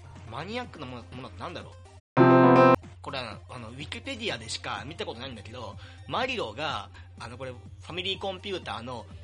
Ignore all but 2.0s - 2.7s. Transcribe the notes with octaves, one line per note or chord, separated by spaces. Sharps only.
C3 F3 C4
C4
B3
C4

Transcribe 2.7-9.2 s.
これは、あの、ウィキペディアでしか見たことないんだけど、マリオが、あの、これ、ファミリーコンピューターの、